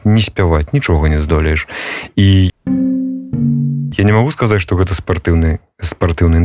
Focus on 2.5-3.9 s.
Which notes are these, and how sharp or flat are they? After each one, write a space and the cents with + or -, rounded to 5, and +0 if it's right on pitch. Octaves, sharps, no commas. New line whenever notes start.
F#3 +35 C4 +0
D3 -45 A#3 +15